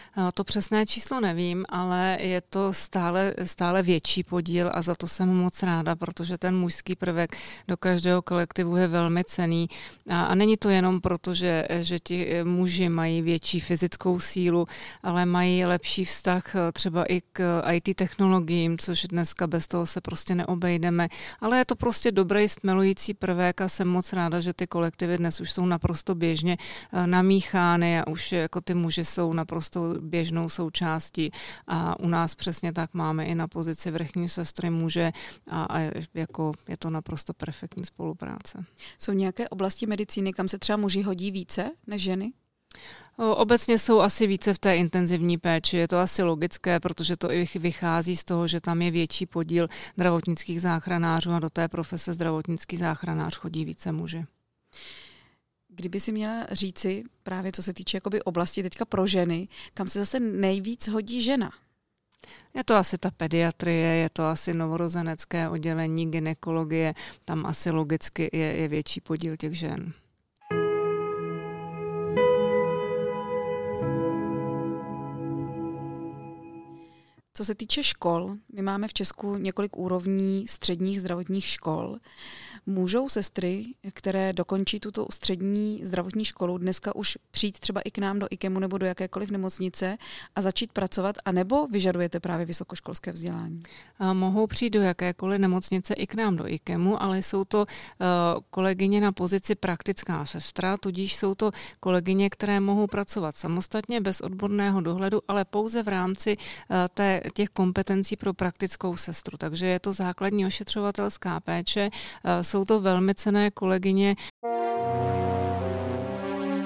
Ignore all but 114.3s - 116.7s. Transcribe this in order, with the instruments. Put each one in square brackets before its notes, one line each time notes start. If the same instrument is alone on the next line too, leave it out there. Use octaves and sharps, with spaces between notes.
[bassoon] A#3 [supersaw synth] F4 G4
[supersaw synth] F#2 B2
[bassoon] C3
[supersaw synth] G3 C#4